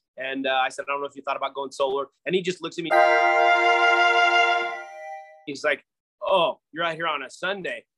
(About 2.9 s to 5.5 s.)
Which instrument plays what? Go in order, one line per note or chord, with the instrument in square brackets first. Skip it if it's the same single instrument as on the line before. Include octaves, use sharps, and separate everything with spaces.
[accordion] F4 A#4 [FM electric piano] D#5 G5 B6 [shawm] F5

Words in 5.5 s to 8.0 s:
He's like, oh, you're out here on a Sunday.